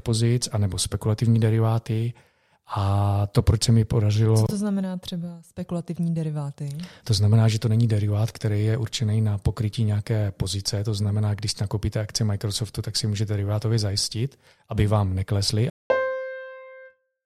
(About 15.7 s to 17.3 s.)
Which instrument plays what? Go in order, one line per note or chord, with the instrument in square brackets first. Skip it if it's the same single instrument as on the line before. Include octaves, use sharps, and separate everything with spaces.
[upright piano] C5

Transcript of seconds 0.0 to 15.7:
pozic, anebo spekulativní deriváty A to, proč se mi podařilo... Co to znamená třeba spekulativní deriváty? To znamená, že to není derivát, který je určený na pokrytí nějaké pozice. To znamená, když nakoupíte akce Microsoftu, tak si můžete derivátově zajistit, aby vám neklesly,